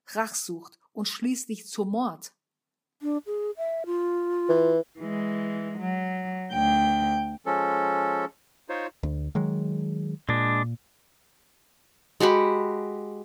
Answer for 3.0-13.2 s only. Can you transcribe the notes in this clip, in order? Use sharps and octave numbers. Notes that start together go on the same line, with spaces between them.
D4
G#4
E5
F4
E3
E3 G#3
F#3
D2 G5
F3 G#3 C#4 A4
D#4 F4 C5 C#5
D2
D#3 F#3 G#3
A#2 G#3 D4
G#3 F#4 G4 B5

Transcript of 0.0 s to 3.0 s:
Rachsucht und schließlich zu Mord.